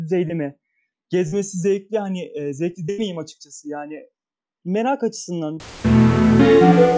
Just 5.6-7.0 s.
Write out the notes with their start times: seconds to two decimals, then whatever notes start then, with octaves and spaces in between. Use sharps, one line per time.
5.84 E2 B2 A3
6.39 C#4 F4 A4 A#6
6.61 F3 D4 F#5
6.77 B4